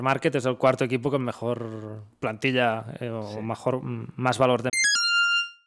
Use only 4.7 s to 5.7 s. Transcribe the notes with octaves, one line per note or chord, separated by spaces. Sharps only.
C7
G#6
F6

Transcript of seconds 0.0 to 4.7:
Market, es el cuarto equipo con mejor plantilla eh, o mejor, mm, más valor de